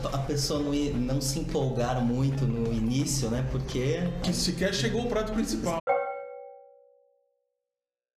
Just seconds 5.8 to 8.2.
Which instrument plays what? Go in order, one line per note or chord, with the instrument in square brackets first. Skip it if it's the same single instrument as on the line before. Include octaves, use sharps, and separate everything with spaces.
[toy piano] B4 C#5 G5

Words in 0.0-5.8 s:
a pessoa não, ir- não se empolgar muito no início, né? Porque. Que sequer chegou o prato principal.